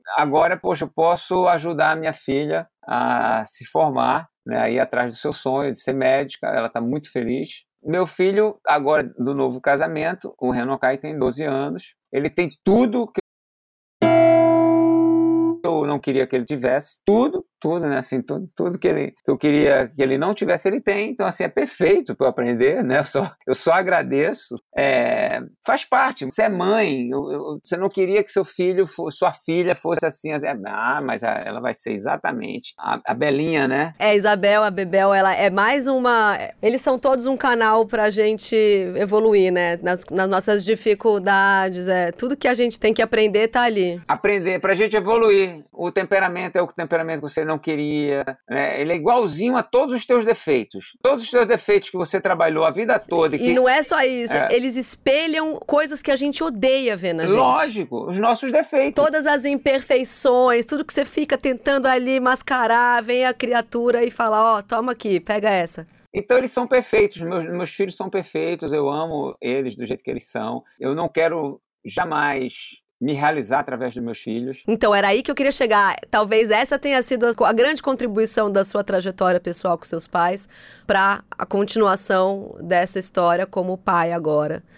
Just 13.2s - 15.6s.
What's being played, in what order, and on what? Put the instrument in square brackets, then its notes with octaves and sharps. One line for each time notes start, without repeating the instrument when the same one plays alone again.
[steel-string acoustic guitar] B2 E4 F5